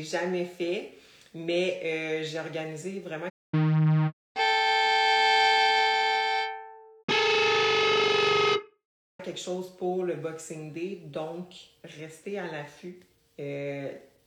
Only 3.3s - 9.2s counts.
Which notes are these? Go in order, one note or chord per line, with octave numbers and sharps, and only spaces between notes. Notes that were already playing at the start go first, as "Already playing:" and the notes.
D#3
A4 G5
G#4 A4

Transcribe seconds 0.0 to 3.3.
jamais fait, mais euh, j'ai organisé vraiment